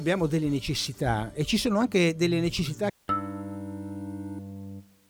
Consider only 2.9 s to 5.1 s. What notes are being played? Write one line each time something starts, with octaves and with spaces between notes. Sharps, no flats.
G2 D4 D#4 E6